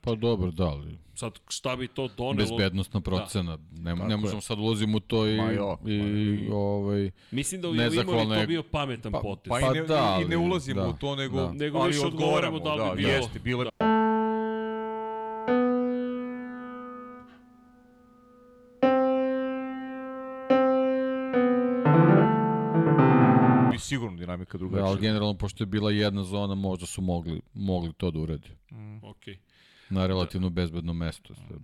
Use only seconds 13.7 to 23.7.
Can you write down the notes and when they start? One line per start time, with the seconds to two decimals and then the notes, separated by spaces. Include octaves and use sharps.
13.81 A3
15.48 B3
18.83 C4
20.50 C4
21.33 B3
21.85 D3
21.93 E3
22.01 F3
22.09 G3
22.17 A3
22.74 E3
22.86 D3
22.98 C3
23.10 B2
23.21 A2
23.42 B2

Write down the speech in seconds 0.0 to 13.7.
Pa dobro, da, ali Sad, šta bi to donelo? bezbednostna procena. Ne, ne je. možemo sad ulazimo u to i, Ma jo, i, ma ovaj, Mislim da u Nezahvalno Imoli to je- bio pametan Pa- potez. Pa, Pa i, ne, da, i ali- ne ulazimo da, u to, nego, da. Nego ali više odgovaramo da li bi da, bilo- Jeste, bila da.